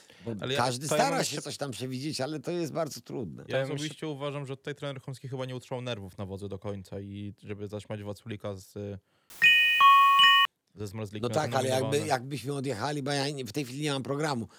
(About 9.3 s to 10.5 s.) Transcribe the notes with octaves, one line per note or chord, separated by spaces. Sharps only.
A#6 D#7 F#7
C#6
A#6 D#7 F#7